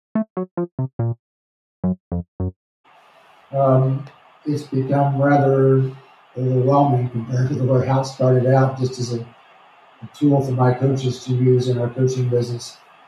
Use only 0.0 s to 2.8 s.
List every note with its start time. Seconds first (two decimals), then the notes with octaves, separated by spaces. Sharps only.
0.15 A3
0.37 F#3
0.57 F3
0.79 C3
0.99 A#2
1.84 F#2
2.12 F2
2.40 F#2